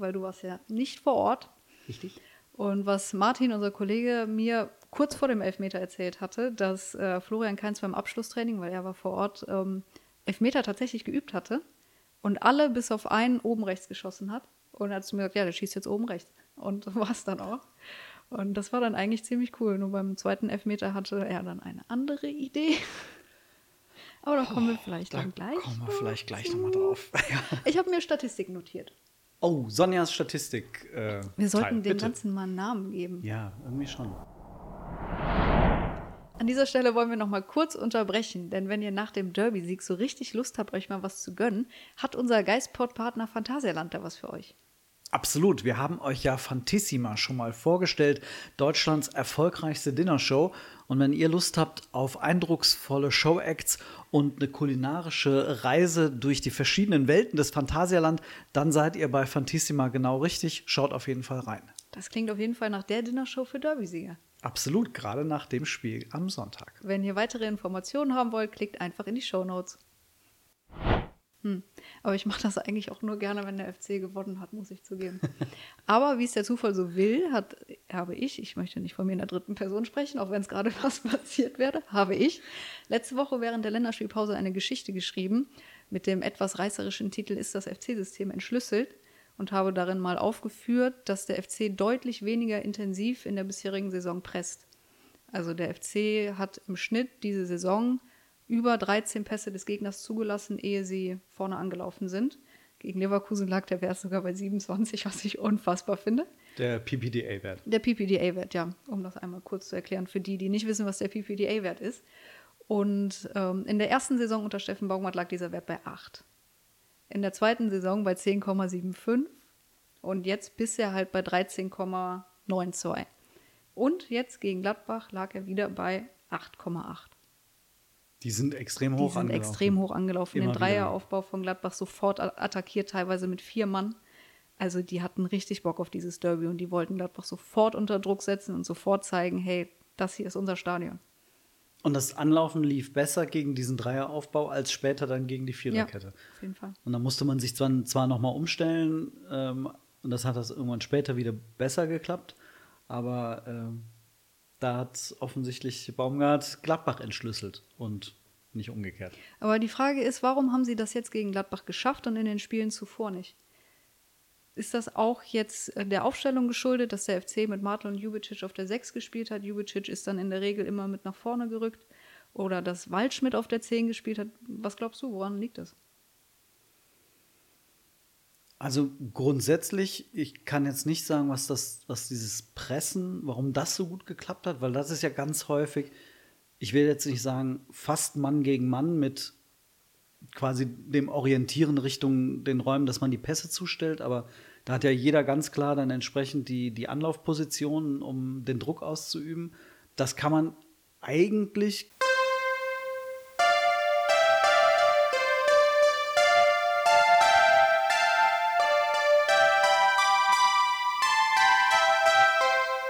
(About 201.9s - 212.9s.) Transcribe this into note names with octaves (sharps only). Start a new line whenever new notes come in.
C5
D5 F5
E5 G5
D5 F5
D5
C5
D5
D5
D5 F5
F5 A5
E5 G5
F5 A5
D5
D5
E5 G5
G5 B5
B5 D6
B5 D6
A5 C6
G5 B5
E5 G5
E5 G5
C5